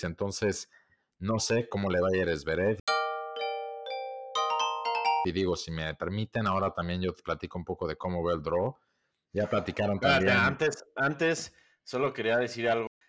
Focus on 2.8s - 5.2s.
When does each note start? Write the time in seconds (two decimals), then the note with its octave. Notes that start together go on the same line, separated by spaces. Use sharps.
2.88 A#4 D#5 G5 D6 F6
3.36 A#4 D5 G5
3.86 C5 G5
4.35 A#4 D#5 G5 C6 D#6
4.50 A#5
4.60 A5 C6
4.85 A#4 F5 A#5
4.95 A5
5.05 G5 A#5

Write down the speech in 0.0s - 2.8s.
Entonces, no sé cómo le va a ir a Zverev.